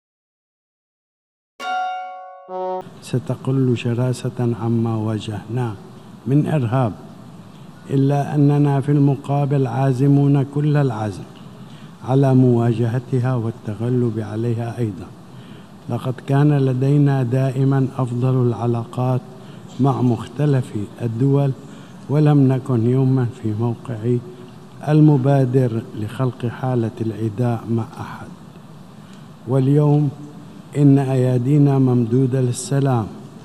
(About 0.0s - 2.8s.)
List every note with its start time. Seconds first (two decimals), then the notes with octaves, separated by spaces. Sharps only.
1.60 C#5 F5 F#5
2.49 F#3